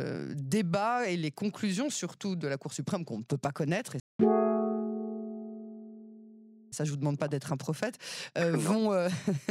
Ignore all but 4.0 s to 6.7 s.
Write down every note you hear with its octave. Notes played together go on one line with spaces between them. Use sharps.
A3 F#4 G#4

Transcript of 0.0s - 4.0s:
débats et les conclusions, surtout de la Cour suprême, qu'on ne peut pas connaître, et